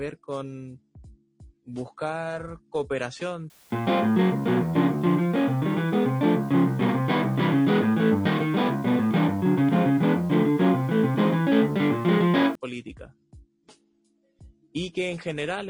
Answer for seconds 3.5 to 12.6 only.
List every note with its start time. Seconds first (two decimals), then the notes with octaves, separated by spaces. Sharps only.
3.72 A#2
3.87 G3 C4 F4
4.02 A2
4.16 F#3 A#3
4.31 C#2
4.46 B2 F#3 A#3
4.60 E2
4.75 C#3 F3 A#3 D4
4.89 D2
5.04 D3 F3
5.18 F3
5.34 A#3 C#4
5.47 C3
5.62 D#3 G3
5.77 E3
5.92 G#3 B3
6.06 C3
6.21 F3 A3 D4
6.35 C#2
6.51 C#3 F3
6.65 C2
6.79 B2 G3 A#3
6.94 C3
7.08 D#3 G3 B3 E4
7.23 C2
7.38 C3 E3 G3
7.52 C#3
7.67 E3 G#3 B3
7.81 A2
7.96 E3 A3
8.11 G2
8.25 D#3 G3 A#3 D#4
8.40 D#3
8.54 G3 B3 E4
8.69 C#2
8.84 B2 G3 B3
8.99 A2
9.14 E3 G3 A#3 D4
9.28 G2
9.42 D3 F#3
9.57 C#3
9.71 F3 G#3 C4 F4
9.86 C#3
10.00 E3 G#3 B3 D4
10.15 F2
10.30 D3 F3 A3
10.45 D3
10.59 F#3 A#3 C#4 F4
10.74 C3
10.89 E3 A3
11.03 C3
11.17 E3 G#3 C4 D#4
11.32 E3
11.47 A3 C#4
11.61 D2
11.76 D3 G3
11.90 A#2
12.05 F3 G#3
12.20 F3
12.34 A#3 C#4 E4